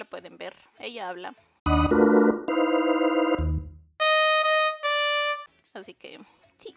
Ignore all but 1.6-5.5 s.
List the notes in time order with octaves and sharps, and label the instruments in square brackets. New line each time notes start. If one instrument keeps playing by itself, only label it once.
[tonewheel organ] D#2 D4 D#5 F#5 B5 D#6
A3 D4 F4 F#4 A#4 B4
D#4 E4 B4 C5 F5
D#2
[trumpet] D#5
D#5
D5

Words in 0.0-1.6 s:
pueden ver. Ella habla.